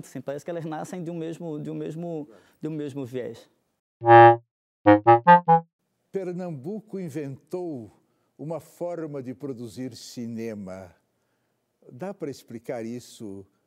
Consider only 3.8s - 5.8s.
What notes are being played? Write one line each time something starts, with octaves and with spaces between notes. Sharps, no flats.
A#2
G#2
A#2
F3
E3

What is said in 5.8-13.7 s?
Pernambuco inventou uma forma de produzir cinema. Dá para explicar isso